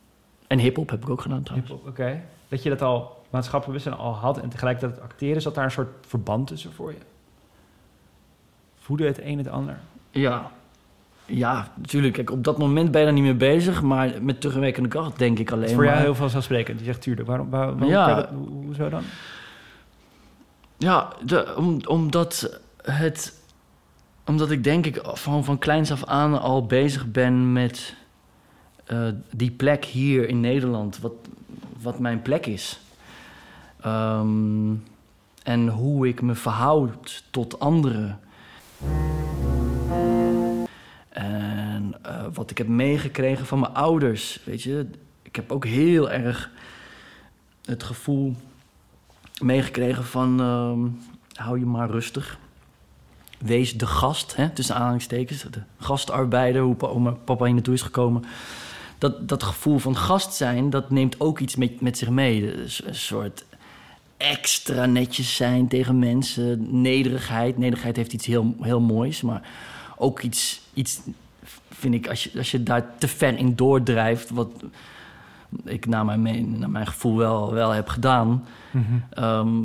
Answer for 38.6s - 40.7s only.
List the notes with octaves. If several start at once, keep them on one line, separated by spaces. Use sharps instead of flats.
C#2 D#3
C#2 B2
F3 A#3